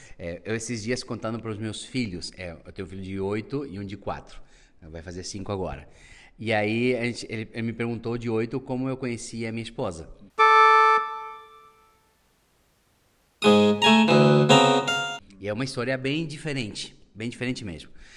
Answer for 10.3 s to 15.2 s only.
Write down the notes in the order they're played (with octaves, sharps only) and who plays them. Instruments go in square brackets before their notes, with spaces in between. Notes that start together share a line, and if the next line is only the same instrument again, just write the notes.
[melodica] A4 D6
[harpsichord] G#2 G#3 D#6
A3 G#5 A#5
D2 E3
C#3 B3 C4 G5 A#5
F5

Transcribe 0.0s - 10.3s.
é, eu esses dias contando para os meus filhos, é, eu tenho um filho de 8 e um de 4, vai fazer 5 agora. E aí gente, ele, ele, me perguntou de 8 como eu conhecia a minha esposa.